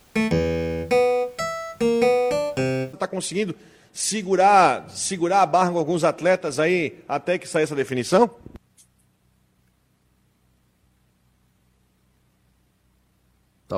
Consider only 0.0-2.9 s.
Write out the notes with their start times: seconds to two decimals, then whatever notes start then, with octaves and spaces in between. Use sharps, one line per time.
0.16 A3
0.31 E2
0.91 B3
1.39 E5
1.81 A#3
2.02 B3
2.31 D4
2.57 C3